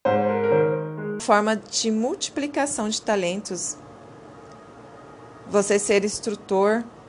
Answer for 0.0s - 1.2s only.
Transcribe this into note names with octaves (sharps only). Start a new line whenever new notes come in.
G#2 C5
A#4
A#4
D#3 C5
G#3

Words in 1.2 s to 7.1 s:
forma de multiplicação de talentos. Você ser instrutor